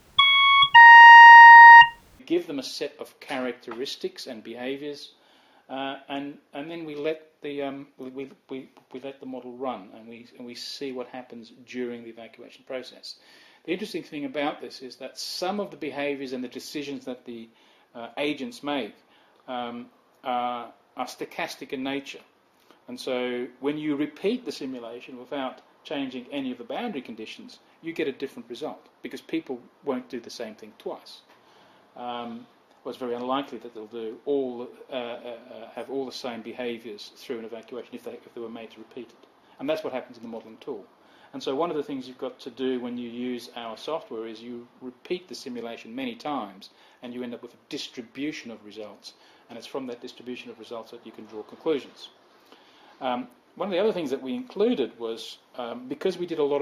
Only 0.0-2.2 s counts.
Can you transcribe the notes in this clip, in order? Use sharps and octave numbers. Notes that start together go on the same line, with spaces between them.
C#6
A#5